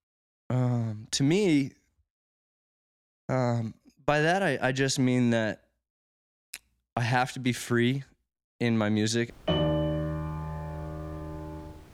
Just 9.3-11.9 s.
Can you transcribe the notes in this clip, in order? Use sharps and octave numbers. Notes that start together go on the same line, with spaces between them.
D#2 D5 F#7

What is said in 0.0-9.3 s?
Um, to me, um, by that I, I just mean that I have to be free in my music.